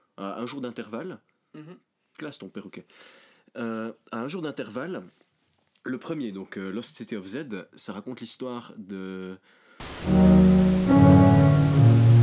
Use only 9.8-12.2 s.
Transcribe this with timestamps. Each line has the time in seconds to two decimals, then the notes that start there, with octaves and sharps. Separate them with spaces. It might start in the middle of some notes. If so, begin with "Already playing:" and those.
10.03 D#2 D#3 F#3
10.87 F#2 A2 D3 E3 C#4
11.71 A#2 C#3